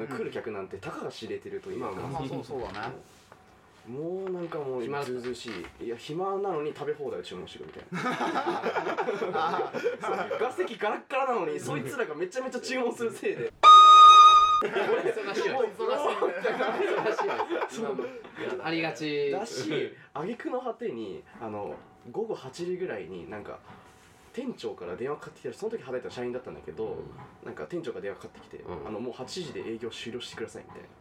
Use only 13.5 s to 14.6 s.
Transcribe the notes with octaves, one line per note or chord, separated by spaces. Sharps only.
D#6